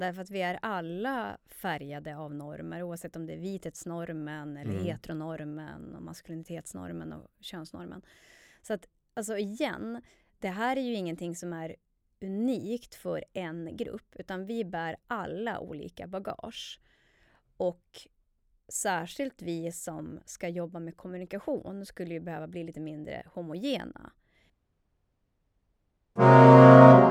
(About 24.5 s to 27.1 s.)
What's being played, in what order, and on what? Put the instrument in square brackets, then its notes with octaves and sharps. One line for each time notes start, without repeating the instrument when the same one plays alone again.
[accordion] C3 F#3 G#3 A#3